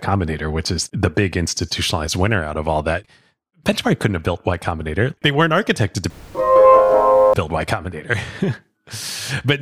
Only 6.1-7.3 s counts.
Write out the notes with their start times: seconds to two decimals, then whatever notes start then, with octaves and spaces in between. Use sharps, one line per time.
6.35 F#3 C5 D#5
6.55 G#3 A4 C6 C#6
6.73 A3 A4 B4 F5
6.89 G#3 C4 D#4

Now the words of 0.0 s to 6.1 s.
Combinator, which is the big institutionalized winner out of all that. Benchmark couldn't have built Y Combinator. They weren't architected to